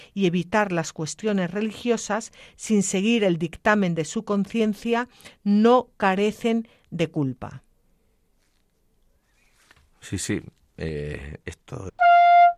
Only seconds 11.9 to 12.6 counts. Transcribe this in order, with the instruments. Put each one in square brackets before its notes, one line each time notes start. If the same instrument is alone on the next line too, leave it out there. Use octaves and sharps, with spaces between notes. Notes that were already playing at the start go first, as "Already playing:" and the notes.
[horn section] F5